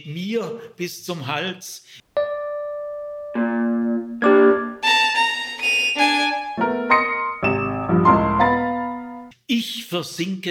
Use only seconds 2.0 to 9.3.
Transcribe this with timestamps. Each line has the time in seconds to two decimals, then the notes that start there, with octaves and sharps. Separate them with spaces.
2.17 D5
3.35 A#2
4.22 A#3 D4 G4 D6 G#6
4.83 A5 A#5
5.16 A#5
5.62 D#7 F7
5.96 D4 G#5
6.57 A3 B3 A#4
6.90 A#4 D#5 C6 D#6 A#6 C#7
7.43 G#1 C3 E7
7.89 A#1 G2 F3
8.05 C#2 A2 A#4 A5 C6
8.39 B3 F5 A#5 B5 A6